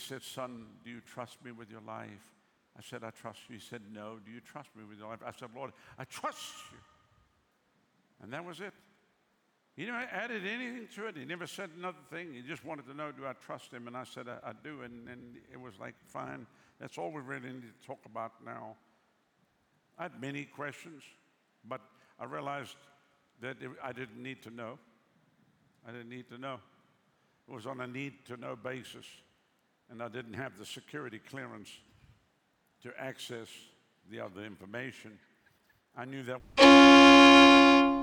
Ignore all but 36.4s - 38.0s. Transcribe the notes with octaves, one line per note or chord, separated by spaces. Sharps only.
C#4 F4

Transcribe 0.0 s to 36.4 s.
said, Son, do you trust me with your life? I said, I trust you. He said, No. Do you trust me with your life? I said, Lord, I trust you. And that was it. He never added anything to it. He never said another thing. He just wanted to know, do I trust him? And I said, I, I do. And, and it was like, fine. That's all we really need to talk about now. I had many questions, but I realized that I didn't need to know. I didn't need to know. It was on a need to know basis. And I didn't have the security clearance to access the other information. I knew that